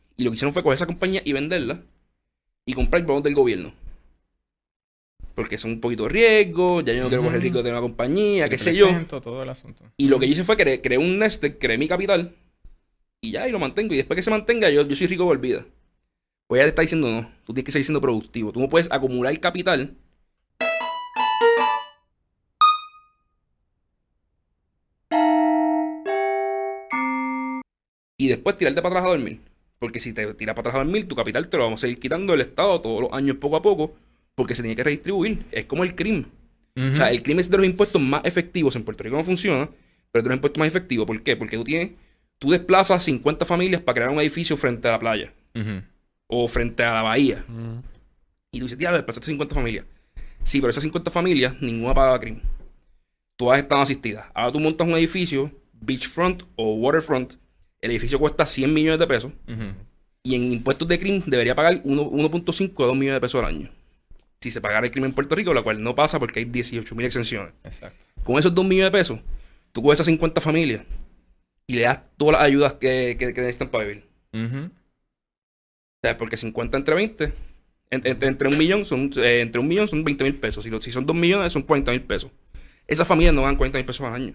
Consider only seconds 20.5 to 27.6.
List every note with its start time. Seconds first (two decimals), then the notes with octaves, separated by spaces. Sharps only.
20.61 E5
20.80 B5
21.16 A5 B5
21.41 A#4
21.57 D5 A5 B5
22.61 D#6
25.11 D#4 E5 F5 G5 A5 A#5
26.06 G4 E5 G5
26.90 C4 A#5 D6 C7 C#7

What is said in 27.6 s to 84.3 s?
y después tirarte para atrás a dormir. Porque si te tiras para atrás a dormir, tu capital te lo vamos a seguir quitando del Estado todos los años poco a poco, porque se tiene que redistribuir. Es como el crimen. O sea, el crimen es de los impuestos más efectivos. En Puerto Rico no funciona, pero es de los impuestos más efectivos. ¿Por qué? Porque tú tienes, tú desplazas 50 familias para crear un edificio frente a la playa o frente a la bahía. Y tú dices, tía, desplazaste 50 familias. Sí, pero esas 50 familias, ninguna pagaba crimen. Todas están asistidas. Ahora tú montas un edificio, beachfront o waterfront, el edificio cuesta 100 millones de pesos y en impuestos de crimen debería pagar uno- 1.5 a 2 millones de pesos al año. Si se pagara el crimen en Puerto Rico, la cual no pasa porque hay 18 mil exenciones. Exacto. Con esos 2 millones de pesos, tú coges esas 50 familias y le das todas las ayudas que, que- que necesitan para vivir. O sea, porque 50 entre 20, en- en- entre un millón son, eh, entre un millón son 20 mil pesos. Si, lo- si son 2 millones, son 40 mil pesos. Esas familias no ganan 40 mil pesos al año.